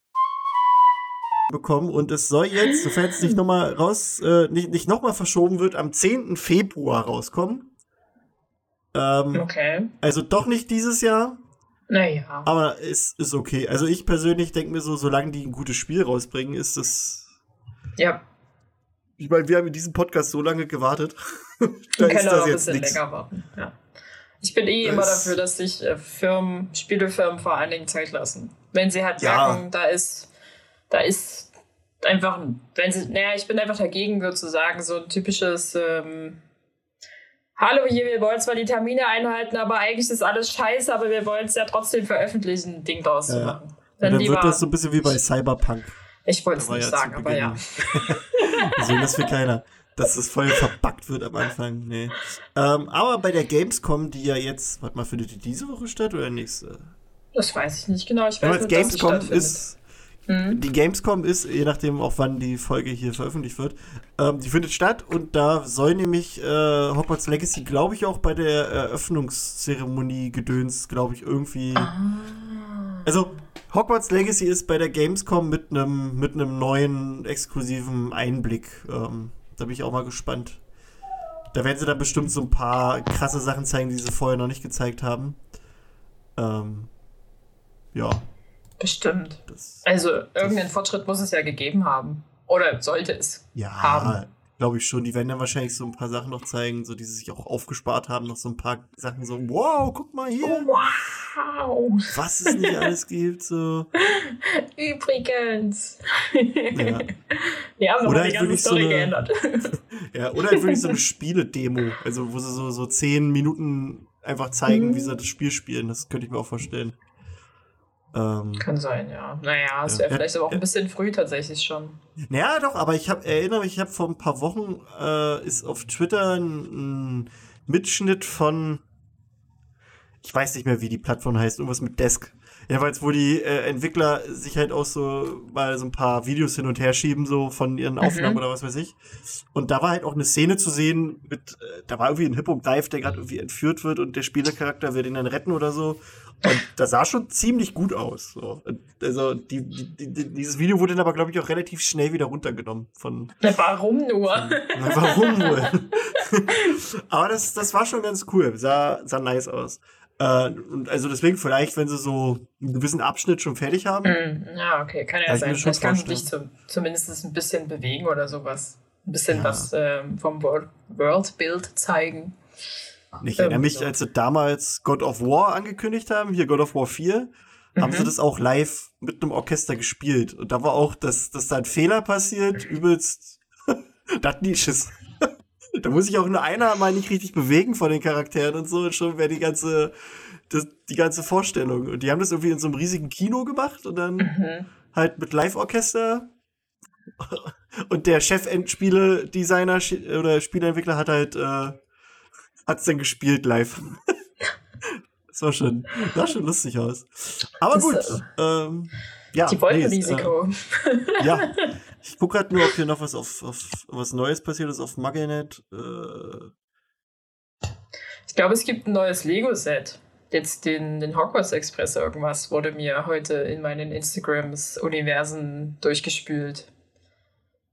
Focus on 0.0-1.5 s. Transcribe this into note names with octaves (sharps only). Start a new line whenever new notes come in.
C6
C#6
C#6
B5
A#5
A5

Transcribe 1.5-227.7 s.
bekommen und es soll jetzt, sofern es nicht nochmal raus, äh, nicht, nicht nochmal verschoben wird, am 10. Februar rauskommen. Ähm, Okay. Also doch nicht dieses Jahr, Naja. aber es ist okay. Also ich persönlich denke mir so, solange die ein gutes Spiel rausbringen, ist das. Ja, Ich meine, wir haben in diesem Podcast so lange gewartet. da ist das ein jetzt bisschen nichts. länger warten. Ja. Ich bin eh Das- immer dafür, dass sich äh, Firmen, Spielefirmen vor allen Dingen Zeit lassen. Wenn sie halt Ja. merken, da ist, da ist einfach, ein- wenn sie, naja, ich bin einfach dagegen, sozusagen, so ein typisches, ähm, Hallo hier, wir wollen zwar die Termine einhalten, aber eigentlich ist alles scheiße, aber wir wollen es ja trotzdem veröffentlichen, Ding draus zu Ja. machen. Und Dann dann lieber, wird das so ein bisschen wie bei Cyberpunk. ich wollte es nicht ja sagen, aber ja. So, das will keiner. Dass es voll verbuggt wird am Anfang. Nee. Ähm, aber bei der Gamescom, die ja jetzt, warte mal, findet die diese Woche statt oder nächste? Das weiß ich nicht genau. Ich Ja, weiß aber nur, dass sie Gamescom stattfindet. ist, Mhm. die Gamescom ist, je nachdem auch wann die Folge hier veröffentlicht wird, ähm, die findet statt und da soll nämlich äh, Hogwarts Legacy, glaube ich, auch bei der Eröffnungszeremonie gedöns, glaube ich, irgendwie. Ah. Also Hogwarts Legacy ist bei der Gamescom mit einem mit einem neuen exklusiven Einblick. Ähm, da bin ich auch mal gespannt. Da werden sie dann bestimmt so ein paar krasse Sachen zeigen, die sie vorher noch nicht gezeigt haben. Ähm, ja, Bestimmt. das. Also irgendeinen Fortschritt muss es ja gegeben haben. Oder sollte es Ja, haben. glaube ich schon. Die werden dann wahrscheinlich so ein paar Sachen noch zeigen, so die sie sich auch aufgespart haben, noch so ein paar Sachen so, wow, guck mal hier, Wow. was es nicht alles gibt. So. Übrigens. Ja. Wir haben Oder die halt ganze wirklich so Story eine- geändert. ja, oder halt wirklich so eine Spiele-Demo, also wo sie so, so zehn Minuten einfach zeigen, Mhm. wie sie das Spiel spielen. Das könnte ich mir auch vorstellen. Ähm, Kann sein, ja. Naja, es Ja. wäre vielleicht aber auch Ja. ein bisschen früh tatsächlich schon. Naja, doch, aber ich hab, erinnere mich, ich habe vor ein paar Wochen äh, ist auf Twitter ein, ein Mitschnitt von, ich weiß nicht mehr, wie die Plattform heißt, irgendwas mit Desk. Jedenfalls, wo die äh, Entwickler sich halt auch so mal so ein paar Videos hin und her schieben, so von ihren Aufnahmen oder was weiß ich. Und da war halt auch eine Szene zu sehen mit, äh, da war irgendwie ein Hippo Dive, der gerade irgendwie entführt wird und der Spielercharakter will ihn dann retten oder so. Und das sah schon ziemlich gut aus. So. Also die, die, die, dieses Video wurde dann aber, glaube ich, auch relativ schnell wieder runtergenommen von. Na, Warum nur? Na, warum wohl? aber das, das war schon ganz cool. Sah, sah nice aus. Äh, und also deswegen vielleicht, wenn sie so einen gewissen Abschnitt schon fertig haben. Hm, ja, okay, kann ja Kann sein. Vielleicht kann dich zum, zumindest ein bisschen bewegen oder sowas. Ein bisschen Ja. was ähm, vom World- Worldbild zeigen. Ich erinnere mich, so. als sie damals God of War angekündigt haben, hier God of War 4, haben Mhm. sie das auch live mit einem Orchester gespielt. Und da war auch, dass, dass da ein Fehler passiert, übelst. da hatten die Schiss. da muss sich auch nur einer mal nicht richtig bewegen von den Charakteren und so, und schon wäre die ganze, das, die ganze Vorstellung. Und die haben das irgendwie in so einem riesigen Kino gemacht und dann Mhm. halt mit Live-Orchester. Und der Chef-Endspiele-Designer oder Spieleentwickler hat halt, äh, hat's dann gespielt live. das war schon, sah schon lustig aus. Aber gut, ähm, ja. Die wollten nee, es, Risiko. Äh, ja. Ich gucke gerade nur, ob hier noch was auf, auf was Neues passiert ist auf Mugglenet. Äh, Ich glaube, es gibt ein neues Lego-Set. Jetzt den, den Hogwarts Express irgendwas wurde mir heute in meinen Instagrams Universen durchgespült.